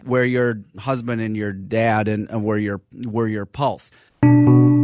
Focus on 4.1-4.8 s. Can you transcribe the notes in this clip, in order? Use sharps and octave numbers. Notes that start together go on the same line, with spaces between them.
B2 D4
B2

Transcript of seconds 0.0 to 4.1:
Where your husband and your dad and uh, where your where your pulse.